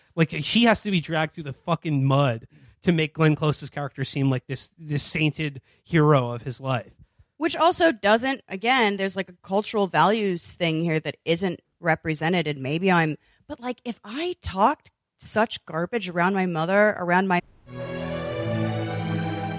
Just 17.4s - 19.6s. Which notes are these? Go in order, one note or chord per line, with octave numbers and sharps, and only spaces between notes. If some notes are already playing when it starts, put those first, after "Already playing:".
E2 B2 C#5
D5
A2 E3
F#5
G#2 E3 G5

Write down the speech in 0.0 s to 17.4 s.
Like she has to be dragged through the fucking mud to make Glenn Close's character seem like this this sainted hero of his life. Which also doesn't, again, there's like a cultural values thing here that isn't represented. And maybe I'm, but like if I talked such garbage around my mother, around my